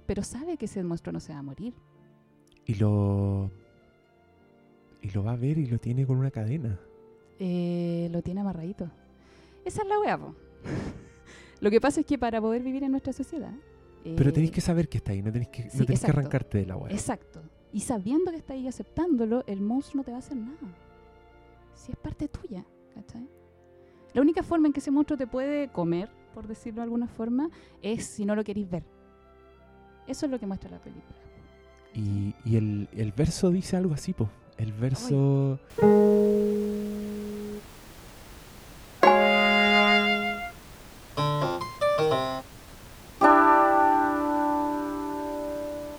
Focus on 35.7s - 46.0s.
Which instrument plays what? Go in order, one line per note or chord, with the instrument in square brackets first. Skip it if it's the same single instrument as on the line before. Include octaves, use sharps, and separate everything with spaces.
[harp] G#3 A#4
[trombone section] G#3 [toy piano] F#4 G#5 [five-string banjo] C#5 [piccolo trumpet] F5
[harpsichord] D3
F2
C6
D5
D#3
C3
[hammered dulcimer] D4 E4 G4